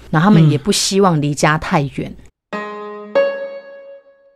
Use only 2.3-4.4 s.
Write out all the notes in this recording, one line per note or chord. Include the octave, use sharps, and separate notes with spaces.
G#3
C#5